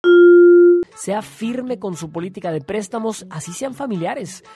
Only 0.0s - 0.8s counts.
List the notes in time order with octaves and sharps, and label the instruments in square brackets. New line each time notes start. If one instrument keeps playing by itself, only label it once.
[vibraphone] F4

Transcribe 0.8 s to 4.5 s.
Sea firme con su política de préstamos, así sean familiares.